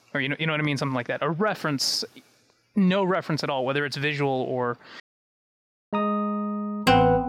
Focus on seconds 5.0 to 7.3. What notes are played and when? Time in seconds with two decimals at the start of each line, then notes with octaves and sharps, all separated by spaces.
5.93 G#3 A#5 D#6
6.87 A1 B3 C4 F#5 F#6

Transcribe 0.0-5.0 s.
or you know, you know what I mean, something like that. A reference, no reference at all, whether it's visual or